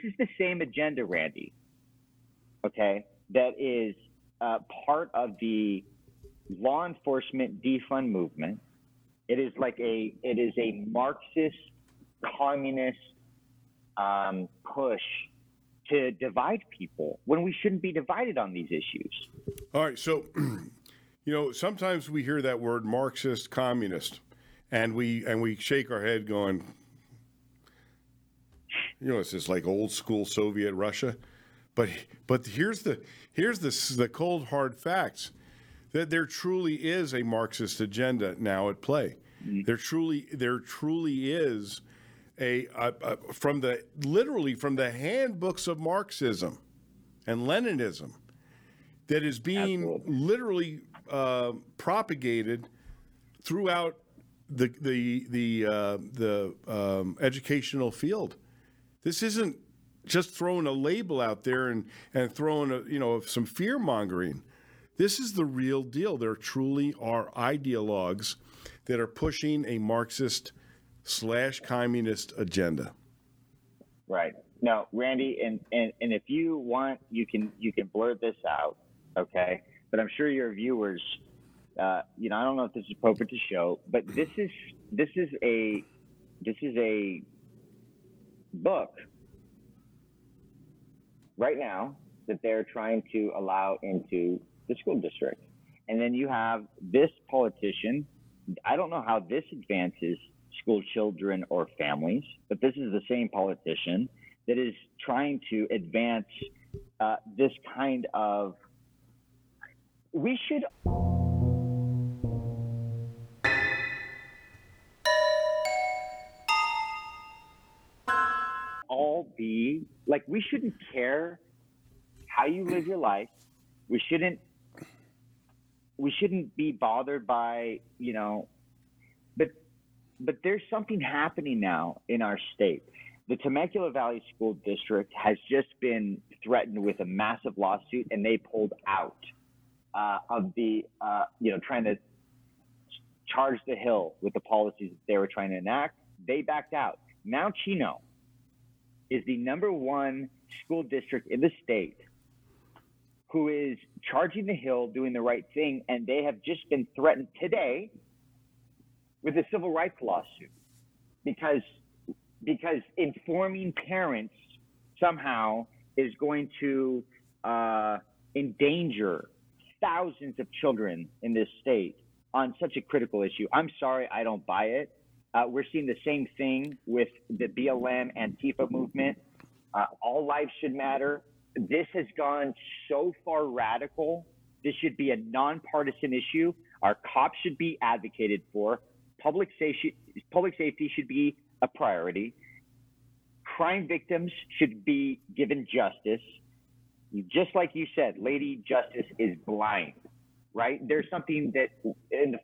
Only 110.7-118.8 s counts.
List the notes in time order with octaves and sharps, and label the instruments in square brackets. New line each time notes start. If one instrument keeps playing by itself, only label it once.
[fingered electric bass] F2 B2
B2
A#2
[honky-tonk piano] A6 B6 D#7
[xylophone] D5 D#5 B5 A#6
F#5
A5 A#5 D#6 C7
[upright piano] C6 E6 F#6 G#6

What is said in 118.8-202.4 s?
all be like we shouldn't care how you live your life. We shouldn't we shouldn't be bothered by, you know, but but there's something happening now in our state. The Temecula Valley School District has just been threatened with a massive lawsuit, and they pulled out uh, of the, uh, you know, trying to charge the hill with the policies that they were trying to enact. They backed out. Now Chino, is the number one school district in the state who is charging the hill, doing the right thing, and they have just been threatened today with a civil rights lawsuit because because informing parents somehow is going to uh, endanger thousands of children in this state on such a critical issue. I'm sorry, I don't buy it. Uh, we're seeing the same thing with the BLM Antifa movement. Uh, all lives should matter. This has gone so far radical. This should be a nonpartisan issue. Our cops should be advocated for. Public safety, public safety should be a priority. Crime victims should be given justice. Just like you said, Lady Justice is blind, right? There's something that in the